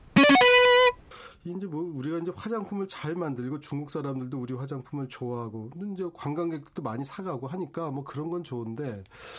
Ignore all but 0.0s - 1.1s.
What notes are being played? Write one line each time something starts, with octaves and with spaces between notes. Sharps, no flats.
C#4
D5
C#4
F#5
B4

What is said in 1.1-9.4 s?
이제 뭐 우리가 이제 화장품을 잘 만들고 중국 사람들도 우리 화장품을 좋아하고 이제 관광객도 많이 사가고 하니까 뭐 그런 건 좋은데